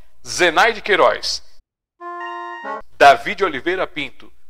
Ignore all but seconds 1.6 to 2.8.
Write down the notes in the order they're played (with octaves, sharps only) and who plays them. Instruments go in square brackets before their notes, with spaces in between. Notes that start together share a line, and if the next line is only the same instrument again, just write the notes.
[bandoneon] F4
[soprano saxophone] A#5
[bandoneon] G#3 A3 C#4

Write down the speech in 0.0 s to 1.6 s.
Zenaide Queiroz,